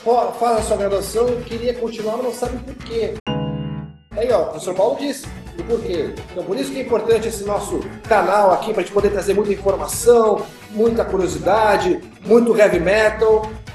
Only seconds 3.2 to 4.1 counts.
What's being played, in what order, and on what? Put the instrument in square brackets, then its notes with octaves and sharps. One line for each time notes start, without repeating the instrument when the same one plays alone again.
[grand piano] D#2 C#3 G#3 B4 G#5 F7